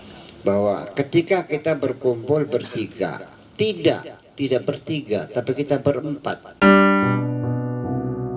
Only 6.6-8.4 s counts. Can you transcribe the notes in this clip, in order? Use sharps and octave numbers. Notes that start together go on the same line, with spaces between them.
G3 D4
B2
B2
C2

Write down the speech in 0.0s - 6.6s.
bahwa ketika kita berkumpul bertiga tidak tidak bertiga tapi kita berempat.